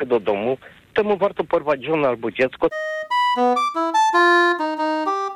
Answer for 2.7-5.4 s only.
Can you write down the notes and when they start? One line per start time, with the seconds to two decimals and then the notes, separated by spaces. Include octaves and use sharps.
2.72 D#5
3.11 B5
3.37 B3
3.56 D6
3.75 E4
3.94 A5
4.14 F4
4.59 D#4
4.78 D#4
5.06 G4